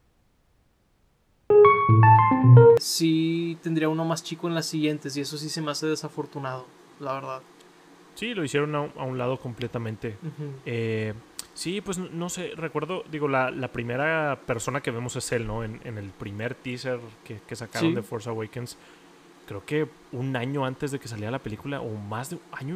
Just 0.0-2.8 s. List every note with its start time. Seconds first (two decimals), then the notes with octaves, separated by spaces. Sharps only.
1.50 G#4
1.65 C#6
1.89 A2
2.03 A5
2.19 C6
2.31 C4
2.44 B2
2.57 A#4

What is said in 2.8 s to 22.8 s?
sí. tendría uno más chico en las siguientes y eso sí se me hace desafortunado, la verdad. Sí, lo hicieron a, un lado completamente. eh, sí, pues no, sé, recuerdo, digo, la, la, primera persona que vemos es él, ¿no? En, en el primer teaser que, que sacaron de Force Awakens. Creo que un año antes de que saliera la película, o más de un año